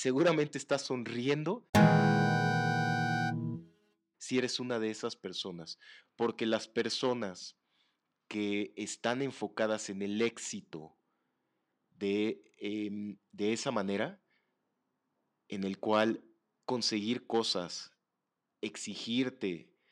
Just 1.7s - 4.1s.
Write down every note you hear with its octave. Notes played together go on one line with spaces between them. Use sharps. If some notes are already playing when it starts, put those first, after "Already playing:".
A#2 D#3 E3 G#3 F#5 G5